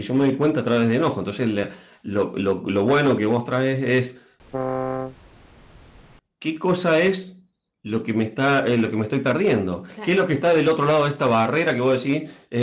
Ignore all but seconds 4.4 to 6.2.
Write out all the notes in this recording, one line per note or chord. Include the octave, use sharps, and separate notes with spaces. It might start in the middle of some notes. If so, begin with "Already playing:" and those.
C3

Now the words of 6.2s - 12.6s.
qué cosa es lo que me está, eh, lo que me estoy perdiendo. ¿Qué es lo que está del otro lado de esta barrera que vos decís es